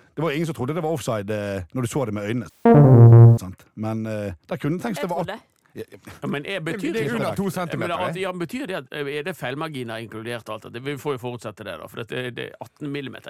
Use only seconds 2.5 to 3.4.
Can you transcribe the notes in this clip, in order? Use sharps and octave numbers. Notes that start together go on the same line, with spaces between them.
A#3
D3
C3
A#2
A#2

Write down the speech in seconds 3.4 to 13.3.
sant? Men eh, der kunne tenkt Jeg det var tror det. Ja, Men er, betyr Det er under to Men at, ja, betyr det at er det feilmarginer inkludert alt det? Vi får jo forutsette det, da. For det, det er 18 millimeter.